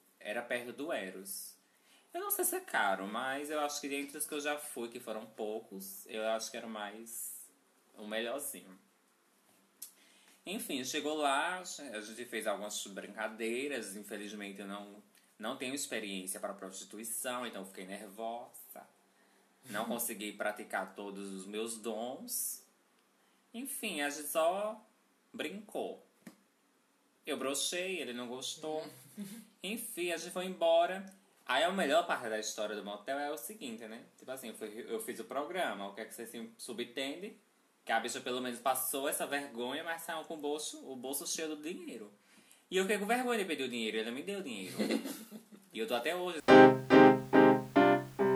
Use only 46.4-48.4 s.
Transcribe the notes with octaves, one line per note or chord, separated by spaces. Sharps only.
C3 D#3 G#3 C4 G4
C3 D#3 G#3 C4 G4
C3 D#3 G#3 C4 G4
C3 G3 D4 F4
C3 G3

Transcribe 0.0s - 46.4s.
Era perto do Eros. Eu não sei se é caro, mas eu acho que dentre os que eu já fui, que foram poucos, eu acho que era o mais. O melhorzinho. Enfim, chegou lá, a gente fez algumas brincadeiras. Infelizmente eu não, não tenho experiência para prostituição, então fiquei nervosa. Não consegui praticar todos os meus dons. Enfim, a gente só brincou. Eu brochei, ele não gostou. Enfim, a gente foi embora. Aí a melhor parte da história do motel é o seguinte, né? Tipo assim, eu, fui- eu fiz o programa, o que é que você se subentende? Que a bicha pelo menos passou essa vergonha, mas saiu com o bolso, o bolso cheio do dinheiro. E eu fiquei com vergonha de pedir o dinheiro, ele me deu o dinheiro. e eu tô até hoje